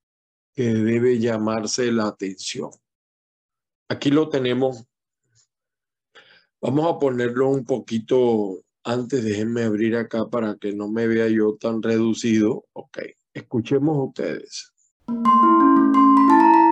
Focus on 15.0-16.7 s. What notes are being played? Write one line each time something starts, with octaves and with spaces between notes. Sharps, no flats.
A#3
A3 C6
E4
C#4
A3
C#4 C6
A3
B5
E4 A5
A#5
E4
B5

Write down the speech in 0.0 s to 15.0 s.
que debe llamarse la atención. Aquí lo tenemos. Vamos a ponerlo un poquito antes déjenme abrir acá para que no me vea yo tan reducido. Ok, escuchemos ustedes.